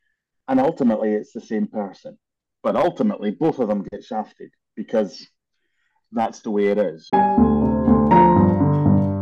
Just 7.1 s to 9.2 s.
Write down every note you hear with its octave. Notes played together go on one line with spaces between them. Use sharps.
G3 G#5
D2
C3
D2
F3 A#5
G2
D3
G2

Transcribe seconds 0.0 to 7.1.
And ultimately, it's the same person. But ultimately, both of them get shafted because that's the way it is.